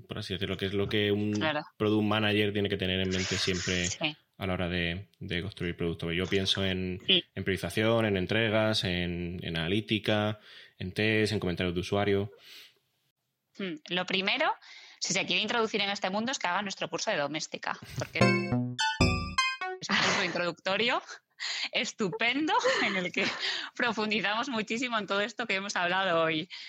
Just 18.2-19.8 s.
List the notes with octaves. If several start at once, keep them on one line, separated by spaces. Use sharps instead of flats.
B2 G3 F4 C5 C#7 E7
B2
A5 F#6 G6 A6
G#1 E2 F#3 D6 D#7 E7
C6 G6 C7 D#7
F#4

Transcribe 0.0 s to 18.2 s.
por así decirlo, que es lo que un product manager tiene que tener en mente siempre a la hora de, construir productos? Yo pienso en, en priorización, en entregas, en, en analítica, en test, en comentarios de usuario. Hmm. Lo primero, si se quiere introducir en este mundo, es que haga nuestro curso de doméstica, porque